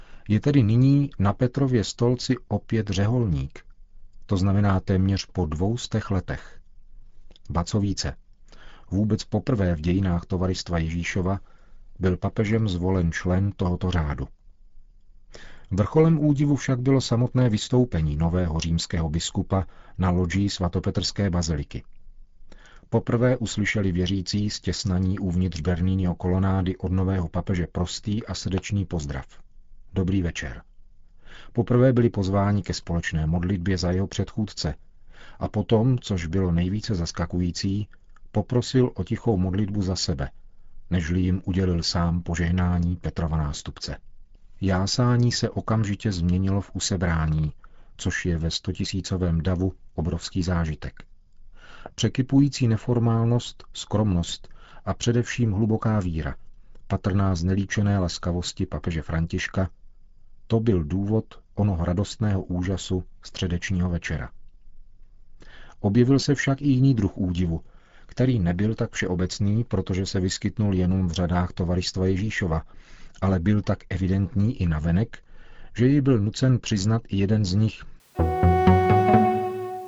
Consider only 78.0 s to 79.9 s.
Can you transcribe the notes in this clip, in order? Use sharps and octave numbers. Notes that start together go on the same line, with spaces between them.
E2 E3 F#4
F2 F3
F#2 F#3
G#2 G#3
G#3
A2 A3